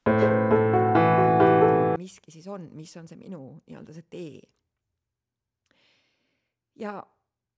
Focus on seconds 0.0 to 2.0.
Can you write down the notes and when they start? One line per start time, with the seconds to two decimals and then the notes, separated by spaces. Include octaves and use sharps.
0.06 A2 C5
0.22 C5
0.29 B4
0.51 A2 A4
0.73 F#4
0.95 E3 E4
1.18 F#4
1.40 E3 G4
1.61 A4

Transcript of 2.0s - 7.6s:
miski siis on, mis on see minu nii-öelda see tee. ja